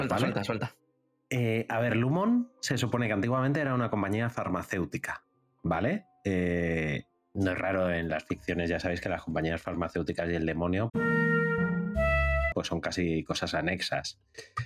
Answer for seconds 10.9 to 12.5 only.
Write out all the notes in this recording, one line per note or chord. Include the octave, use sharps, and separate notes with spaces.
E3 G#3 A#3 A#4
F3 G#3
C#2 E5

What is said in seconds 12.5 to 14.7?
pues son casi cosas anexas.